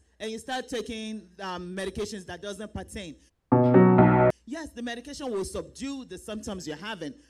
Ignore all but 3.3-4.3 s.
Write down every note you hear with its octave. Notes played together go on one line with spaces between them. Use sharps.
B2
F#3
B1